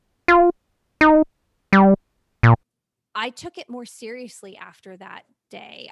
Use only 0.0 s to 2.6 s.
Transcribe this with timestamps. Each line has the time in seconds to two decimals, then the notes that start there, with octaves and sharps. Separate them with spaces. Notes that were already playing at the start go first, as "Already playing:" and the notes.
0.28 F4
1.01 D#4
1.73 G3
2.43 A#2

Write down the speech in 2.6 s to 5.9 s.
I took it more seriously after that day.